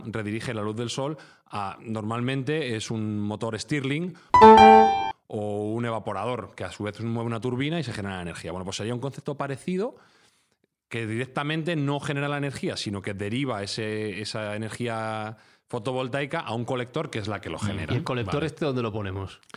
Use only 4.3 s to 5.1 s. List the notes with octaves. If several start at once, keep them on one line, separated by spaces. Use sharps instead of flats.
B5
A3 A5
A3 G5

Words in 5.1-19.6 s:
o un evaporador que a su vez mueve una turbina y se genera energía. Bueno, pues sería un concepto parecido que directamente no genera la energía, sino que deriva ese, esa energía fotovoltaica a un colector que es la que lo genera. ¿Y el colector este dónde lo ponemos?